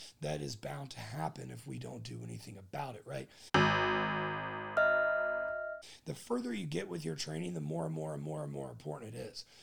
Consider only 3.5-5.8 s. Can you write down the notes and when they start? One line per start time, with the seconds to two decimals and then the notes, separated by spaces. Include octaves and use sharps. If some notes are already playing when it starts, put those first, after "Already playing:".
3.54 G#1 E6
4.77 D#5 E5 F6